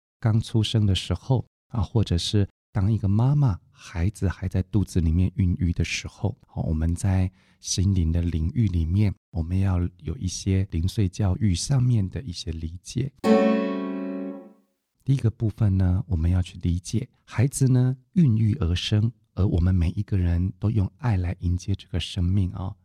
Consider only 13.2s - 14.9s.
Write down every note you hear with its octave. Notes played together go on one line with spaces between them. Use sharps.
G3 A3 C4 C#4 F#4